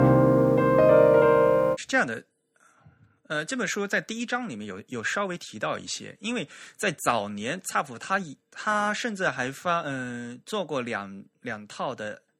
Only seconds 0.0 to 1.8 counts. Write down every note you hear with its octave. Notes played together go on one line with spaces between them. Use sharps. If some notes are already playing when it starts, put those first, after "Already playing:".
Already playing: C2 C3 D#3 A#3 C5
C5
D#5
A#4 D5
A#4
C5